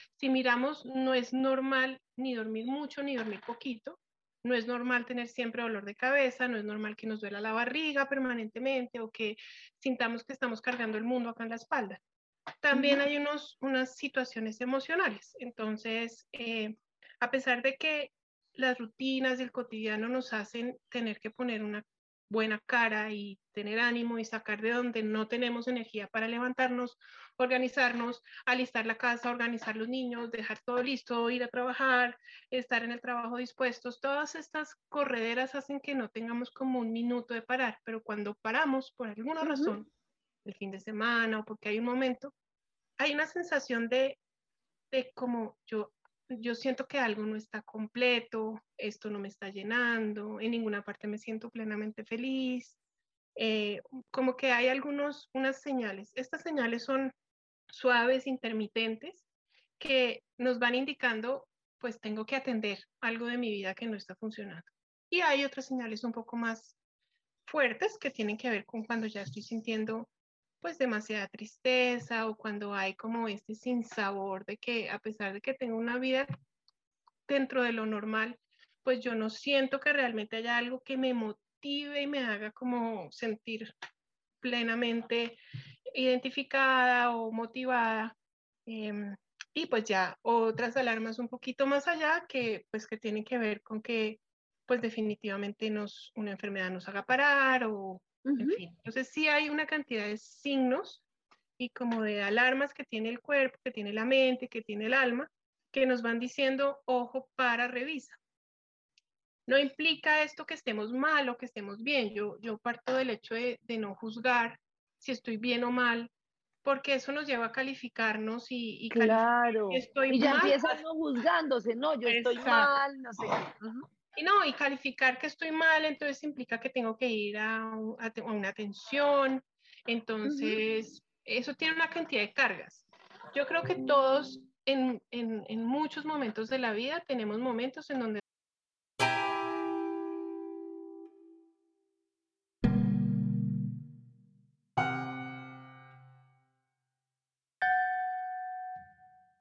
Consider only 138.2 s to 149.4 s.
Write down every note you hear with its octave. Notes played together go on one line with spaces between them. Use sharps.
E4 G4 G#5 A#5
B2 D3 G3 A#3
C3 F#5 F6
F#5 G6 A6